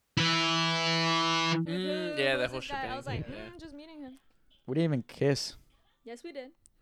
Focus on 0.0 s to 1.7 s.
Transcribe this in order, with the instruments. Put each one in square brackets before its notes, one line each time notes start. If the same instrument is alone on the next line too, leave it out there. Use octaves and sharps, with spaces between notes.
[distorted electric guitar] E3 E4